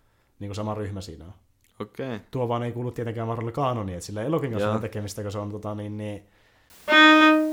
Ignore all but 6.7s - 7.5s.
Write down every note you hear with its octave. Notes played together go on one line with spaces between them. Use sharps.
D#4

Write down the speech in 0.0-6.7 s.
niin kuin sama ryhmä siinä on. Okei. Okay. tuo vaan ei kuulu tietenkään Marvelin kanoniin, että sillä elokin kanssa Joo. on tekemistä, kun se on tota, niin, niin,